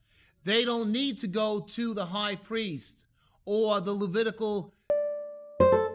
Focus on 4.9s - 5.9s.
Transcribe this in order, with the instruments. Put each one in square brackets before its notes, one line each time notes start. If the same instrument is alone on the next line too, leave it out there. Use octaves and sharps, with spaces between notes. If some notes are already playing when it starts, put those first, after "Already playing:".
Already playing: [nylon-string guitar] D5
C5
A4